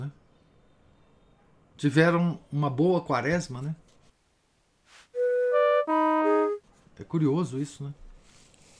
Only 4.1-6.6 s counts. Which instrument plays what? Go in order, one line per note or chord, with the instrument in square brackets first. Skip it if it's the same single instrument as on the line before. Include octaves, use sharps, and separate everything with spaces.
[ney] B4
[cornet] D5
[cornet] D#4 [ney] B5
[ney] G#4